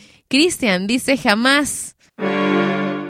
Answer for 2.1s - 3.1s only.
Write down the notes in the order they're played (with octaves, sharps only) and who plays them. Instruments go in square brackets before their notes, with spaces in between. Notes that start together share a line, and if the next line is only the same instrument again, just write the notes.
[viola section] D3 G3 D4 F4 C#5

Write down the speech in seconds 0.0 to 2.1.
Cristian dice, jamás